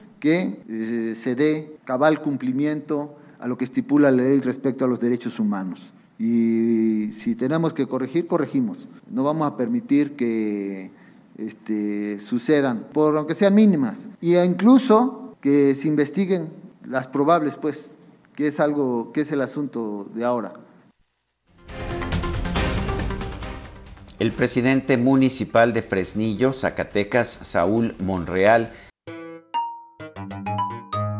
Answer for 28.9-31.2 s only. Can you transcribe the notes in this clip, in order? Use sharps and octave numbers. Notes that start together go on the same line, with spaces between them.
E3
A#5
D#3
G2
G2
G#2 G#5
B5
A#2
G#2 D#6